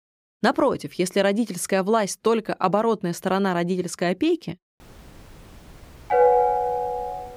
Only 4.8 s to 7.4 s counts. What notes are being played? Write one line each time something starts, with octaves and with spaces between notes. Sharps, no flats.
B4 C#5 F#5 G#5